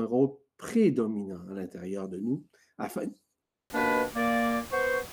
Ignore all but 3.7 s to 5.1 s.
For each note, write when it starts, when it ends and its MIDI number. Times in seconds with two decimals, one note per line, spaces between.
3.74 4.02 39
3.74 4.02 47
3.74 4.02 58
3.74 4.02 62
3.74 4.02 71
4.15 4.59 46
4.15 4.59 58
4.15 4.59 74
4.72 4.98 59
4.72 4.98 72
4.72 4.98 85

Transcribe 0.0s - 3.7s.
un rôle prédominant à l'intérieur de nous afin,